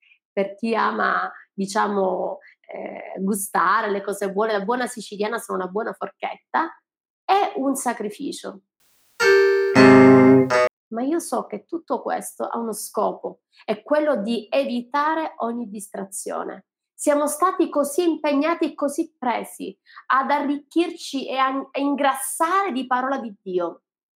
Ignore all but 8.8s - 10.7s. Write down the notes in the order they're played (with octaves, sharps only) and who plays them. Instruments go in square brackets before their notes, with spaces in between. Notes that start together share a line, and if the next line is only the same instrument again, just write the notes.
[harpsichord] G4 A4 A#4
[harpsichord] G#2 F#3 A5 [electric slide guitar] C3
[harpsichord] B2 B3